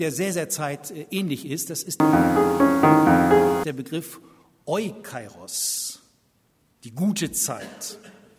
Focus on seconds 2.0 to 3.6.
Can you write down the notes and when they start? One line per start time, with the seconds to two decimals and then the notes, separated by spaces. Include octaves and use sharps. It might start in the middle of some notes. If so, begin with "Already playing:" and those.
Already playing: D#3 C#4
2.13 F2
2.36 G#4
2.60 C#4
2.83 D#3
3.06 F2
3.31 G#4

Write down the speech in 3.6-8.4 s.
der Begriff Eukairos, die gute Zeit.